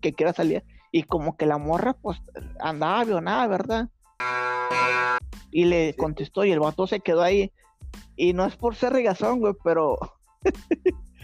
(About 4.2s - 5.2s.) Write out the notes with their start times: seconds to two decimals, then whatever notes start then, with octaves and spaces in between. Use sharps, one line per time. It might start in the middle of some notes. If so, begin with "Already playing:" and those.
Already playing: B2
4.71 B2